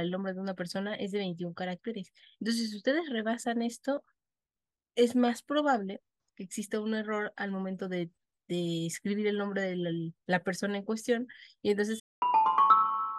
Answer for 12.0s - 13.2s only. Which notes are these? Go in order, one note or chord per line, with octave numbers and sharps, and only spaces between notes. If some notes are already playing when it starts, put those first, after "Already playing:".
B5
A5
C6
C#6
E6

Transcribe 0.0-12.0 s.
el nombre de una persona es de 21 caracteres. Entonces, si ustedes rebasan esto, es más probable que exista un error al momento de, escribir el nombre de la, persona en cuestión y entonces